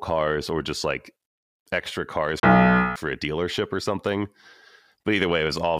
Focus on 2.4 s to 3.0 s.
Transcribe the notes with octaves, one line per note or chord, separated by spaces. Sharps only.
B1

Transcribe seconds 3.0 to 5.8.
for a dealership or something. But either way, it was all